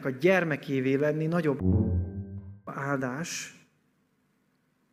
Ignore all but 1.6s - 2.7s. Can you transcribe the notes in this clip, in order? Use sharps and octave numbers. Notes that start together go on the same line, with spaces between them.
F#2
A2
F2
G2